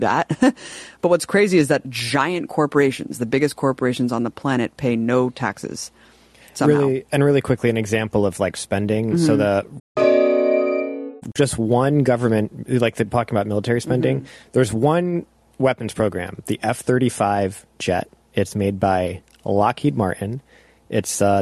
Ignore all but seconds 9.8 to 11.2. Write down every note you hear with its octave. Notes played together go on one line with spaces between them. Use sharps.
B3 C#4 F#4 A4 D5 D#5 D7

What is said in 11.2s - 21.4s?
just one government, like they're talking about military spending. There's one weapons program, the F-35 jet. It's made by Lockheed Martin. It's uh,